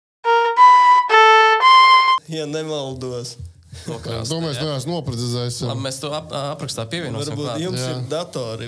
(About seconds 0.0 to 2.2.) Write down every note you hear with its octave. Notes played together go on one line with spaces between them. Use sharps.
A#4
B5
A4
C6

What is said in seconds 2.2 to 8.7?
ja nemaldos. To mēs neesam noprecizējuši. Labi, mēs to ap, aprakstā pievienosim. Varbūt klāt. jums jā. ir datori,